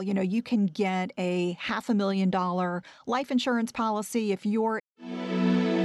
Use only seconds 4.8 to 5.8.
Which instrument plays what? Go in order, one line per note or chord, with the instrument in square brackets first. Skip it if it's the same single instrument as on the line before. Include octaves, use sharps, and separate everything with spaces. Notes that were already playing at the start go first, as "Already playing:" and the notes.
[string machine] F#3 B3 E4 A4